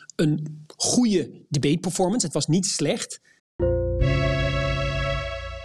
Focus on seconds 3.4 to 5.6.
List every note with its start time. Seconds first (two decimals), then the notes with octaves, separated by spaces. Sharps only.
3.60 A#1 F2 F3 F4 C5
3.99 G#1 C#3 C#5 E5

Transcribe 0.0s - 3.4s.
een goede debate performance. Het was niet slecht.